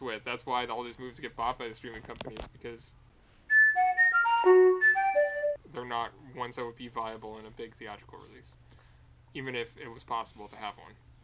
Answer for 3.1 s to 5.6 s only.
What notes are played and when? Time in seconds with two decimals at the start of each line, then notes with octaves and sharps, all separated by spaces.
3.50 A6
3.75 F#5
3.97 A#6
4.13 F6
4.24 A#5
4.45 F#4
4.81 A6
4.95 G5
5.15 D5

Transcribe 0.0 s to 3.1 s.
with. That's why all these movies get bought by the streaming companies because